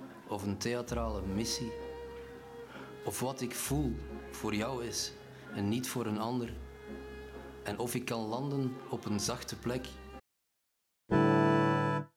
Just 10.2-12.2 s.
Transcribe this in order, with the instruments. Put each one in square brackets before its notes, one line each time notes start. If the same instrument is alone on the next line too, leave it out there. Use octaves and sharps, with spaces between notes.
[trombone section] A2 [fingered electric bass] D3 G3 [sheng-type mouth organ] E4 B4 A5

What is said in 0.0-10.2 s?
of een theatrale missie. Of wat ik voel voor jou is en niet voor een ander. En of ik kan landen op een zachte plek